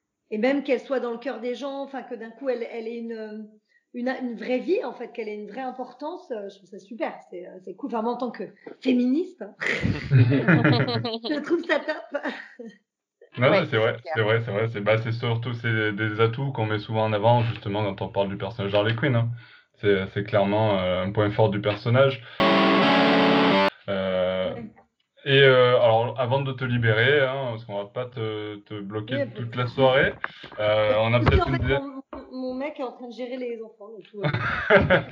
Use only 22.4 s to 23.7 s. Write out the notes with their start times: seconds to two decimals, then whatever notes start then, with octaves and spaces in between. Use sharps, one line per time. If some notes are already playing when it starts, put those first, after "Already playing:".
Already playing: G3 C#4 E4 A4 C#5
22.82 F#2 D3 A3 C#4
23.51 G3 D4